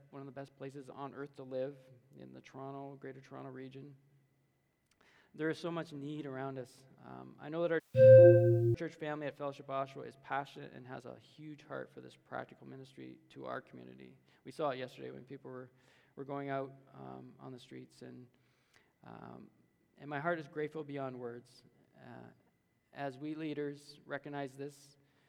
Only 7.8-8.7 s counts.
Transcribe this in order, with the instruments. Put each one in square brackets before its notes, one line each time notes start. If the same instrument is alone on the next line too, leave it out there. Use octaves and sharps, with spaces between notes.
[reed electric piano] A#2 [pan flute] C5
[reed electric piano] F4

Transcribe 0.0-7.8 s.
one of the best places on earth to live in the Toronto, Greater Toronto region, there is so much need around us. Um, I know that our